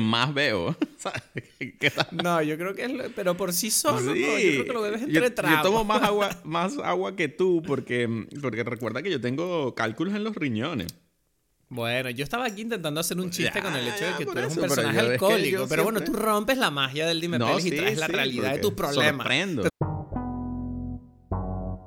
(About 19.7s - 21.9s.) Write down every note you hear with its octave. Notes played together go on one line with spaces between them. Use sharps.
F1 G2 D3 D#3
F1 B3
G1 F#2